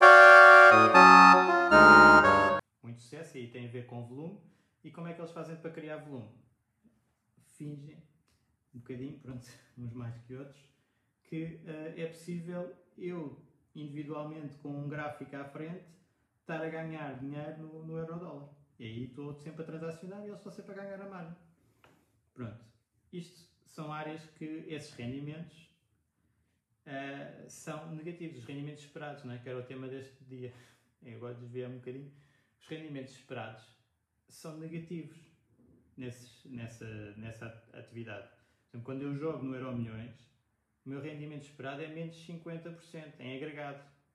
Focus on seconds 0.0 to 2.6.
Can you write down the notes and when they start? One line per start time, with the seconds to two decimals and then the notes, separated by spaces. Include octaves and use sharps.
0.02 F#4 C#5 D5 F5 G5
0.71 A2 D#6
0.94 F#3 C#4 A5 D#6
1.48 F4
1.71 D2 G#3 D#4 F6
2.24 G2 C#5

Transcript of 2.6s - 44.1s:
muito sucesso e tem a ver com volume. E como é que eles fazem para criar volume? Fingem um bocadinho, pronto, uns mais que outros, que uh, é possível eu, individualmente, com um gráfico à frente, estar a ganhar dinheiro no, no euro-dólar. E aí estou sempre a transacionar e eles estão sempre a ganhar a margem. Pronto. Isto são áreas que esses rendimentos uh, são negativos, os rendimentos esperados, não é? que era o tema deste dia. Eu agora desviar um bocadinho. Os rendimentos esperados são negativos nesses, nessa, nessa atividade. Então, quando eu jogo no Euro Milhões, o meu rendimento esperado é menos 50% em agregado.